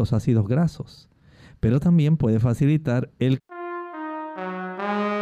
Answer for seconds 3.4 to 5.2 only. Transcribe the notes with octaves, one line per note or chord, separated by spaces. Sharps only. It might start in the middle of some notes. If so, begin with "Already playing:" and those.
F4
D#4
F#3
G#3